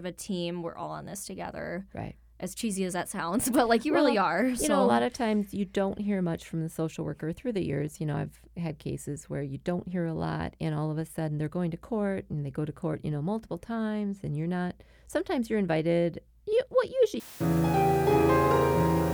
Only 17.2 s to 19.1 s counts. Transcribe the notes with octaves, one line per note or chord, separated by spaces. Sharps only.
E2 C#3 E3
G#5
G4 G5
E2 C#3 E3 G#4 G#5
C5 C6
A#4 A#5
E2 C#3 E3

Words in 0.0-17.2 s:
a team. We're all on this together Right. as cheesy as that sounds, but like you really are. You know, a lot of times you don't hear much from the social worker through the years. You know, I've had cases where you don't hear a lot, and all of a sudden they're going to court, and they go to court, you know, multiple times, and you're not. Sometimes you're invited. You, well, usually